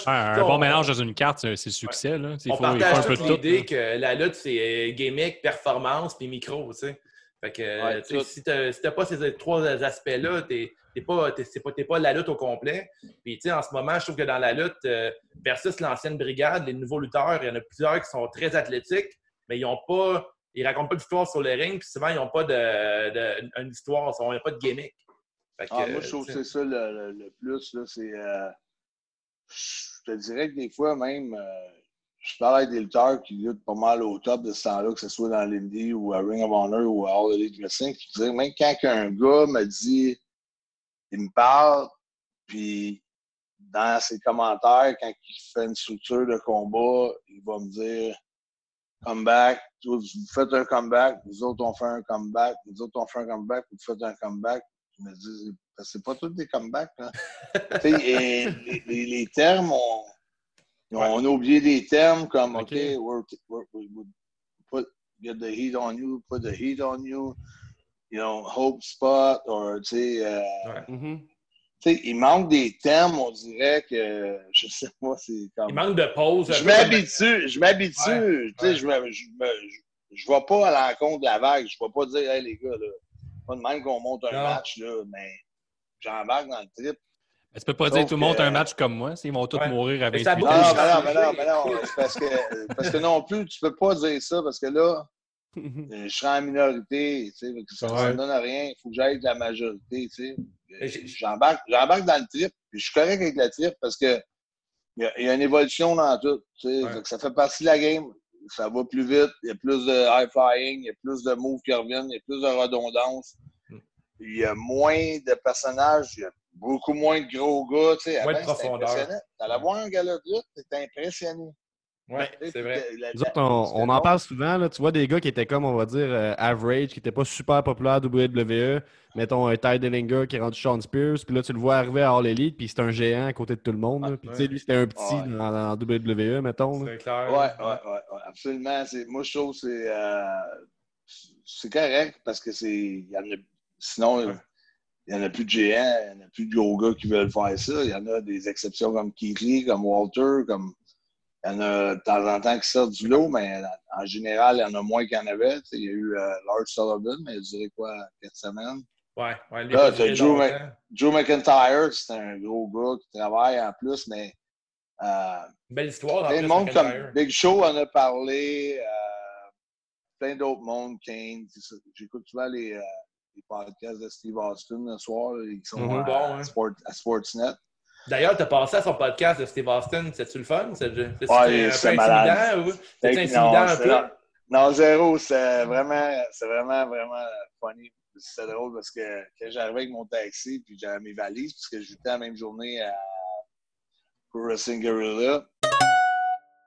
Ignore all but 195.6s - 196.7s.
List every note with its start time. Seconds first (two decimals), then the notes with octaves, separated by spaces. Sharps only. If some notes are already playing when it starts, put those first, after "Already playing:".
195.63 D#5
195.72 C#5
195.80 F#5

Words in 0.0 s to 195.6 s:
Je- Un, tu bon on- mélange dans une carte, c'est le succès. Là. Il On faut, il faut un partage peu toute l'idée que la lutte, c'est euh, gimmick, performance, puis micro, tu sais. Fait que, tu sais, si t'as si t'as pas ces trois aspects-là, t'es t'es pas, pas, t'es pas la lutte au complet. Puis, tu sais, en ce moment, je trouve que dans la lutte, euh, versus l'ancienne brigade, les nouveaux lutteurs, il y en a plusieurs qui sont très athlétiques, mais ils ont pas, ils racontent pas d'histoire sur le ring, puis souvent, ils n'ont pas de, de- une histoire, ils n'ont pas de gimmick. Que, ah, moi, je trouve tu que c'est ça le, le- le plus. là, C'est. euh, je te dirais que des fois, même, euh, je parle avec des lutteurs qui luttent pas mal au top de ce temps-là, que ce soit dans l'Indie ou à Ring of Honor ou à All Elite Wrestling, qui disaient, même quand un gars me dit, il me parle, puis dans ses commentaires, quand il fait une structure de combat, il va me dire comeback, vous faites un comeback, nous autres on fait un comeback, nous autres on fait un comeback, vous faites un comeback. Je me dis, c'est pas tous des comebacks. Là. Et les, les- les termes, on, on a oublié des termes comme, OK, Ok. we're, we're, we we put, get the heat on you, put the heat on you, you know, hope spot, or, tu sais, euh, ouais. Mhm. tu sais, il manque des termes, on dirait que, je sais pas, c'est comme... Il manque de pause. Je m'habitue, je m'habitue. Ouais, Tu sais, ouais. je me, je me, je, je vais pas à l'encontre de la vague. Je vais pas dire, hey les gars, là, pas de même qu'on monte un Non. match, là, mais j'embarque dans le trip. Mais Tu peux pas Sauf dire tout le monde a un match comme moi. Ils vont tous Ouais. mourir 28 ça. Non, non, mais non, mais non, mais non. Parce que, parce que non plus, tu peux pas dire ça, parce que là, Je serai en minorité, tu sais, ça ne me donne rien. Il faut que j'aille de la majorité, tu sais. Et j'ai- J'embarque, j'embarque dans le trip, puis je suis correct avec le trip parce que il y, a- il y a une évolution dans tout. tu sais. Ouais. Fait que ça fait partie de la game. Ça va plus vite, il y a plus de high flying, il y a plus de moves qui reviennent, il y a plus de redondance. Mm. Il y a moins de personnages, il y a beaucoup moins de gros gars. Tu sais. Moins de profondeur. impressionnant. T'allais voir un gars de lutte, t'étais impressionné. Ouais, sais, c'est vrai. puis la- Nous autres, la- on, en parle souvent. Là, tu vois des gars qui étaient comme, on va dire, euh, average, qui n'étaient pas super populaires à WWE. Mettons un Ty Dillinger qui est rendu Sean Spears. Puis là, tu le vois arriver à All Elite, puis c'est un géant à côté de tout le monde. Puis tu sais, lui, c'était un petit Ouais. dans, dans WWE, mettons. C'est clair. Ouais, ouais, ouais, ouais, absolument. C'est- Moi, je trouve que c'est, euh, c'est correct parce que c'est. il Y en a, sinon, Ouais. il n'y en a plus de géants, il n'y en a plus de gros gars qui veulent faire ça. Il y en a des exceptions comme Keith Lee, comme Walter, comme. Il y en a de temps en temps qui sortent du lot, mais en, général, il y en a moins qu'il y en avait. Il y a eu euh, Lars Sullivan, mais il a duré quoi, quatre semaines? Ouais, ouais. lui, Là, Drew. Mc- McIntyre, c'est un gros gars qui travaille en plus, mais. euh, Belle histoire. en Plein de plus, monde comme Big Show en a parlé. euh, plein d'autres mondes, Kane. J'écoute souvent les, les podcasts de Steve Austin le soir. ils sont Mhm. à, Bon, hein. Sport- à Sportsnet. D'ailleurs, t'as passé à son podcast de Steve Austin. C'est-tu le fun? C'est c'est- Ouais, un peu c'est malade. intimidant ou que intimidant non, un c'est peu? Non, zéro. C'est vraiment, c'est vraiment, vraiment funny. C'était drôle parce que quand j'arrivais avec mon taxi, puis j'avais mes valises, puisque j'étais la même journée à Wrestling Guerrilla.